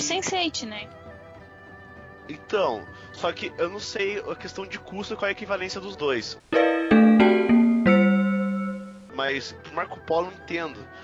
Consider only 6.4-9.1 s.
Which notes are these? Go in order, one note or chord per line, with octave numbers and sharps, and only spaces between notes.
E4 A#4 B4 D5 D#5 F5
A3 D4 A4 F5
C4 F#4 G4 D5 G5 A5
A#3
G3 C5 E6 C#7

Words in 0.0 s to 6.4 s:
Sense8, né? Então, só que eu não sei a questão de custo qual é a equivalência dos dois,